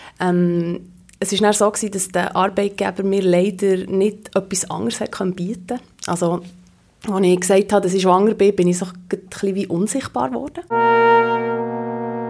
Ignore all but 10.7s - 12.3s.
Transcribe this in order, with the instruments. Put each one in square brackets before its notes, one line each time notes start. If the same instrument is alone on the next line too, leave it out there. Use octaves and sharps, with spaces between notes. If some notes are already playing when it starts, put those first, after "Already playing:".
Already playing: [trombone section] B2 A#3 A#4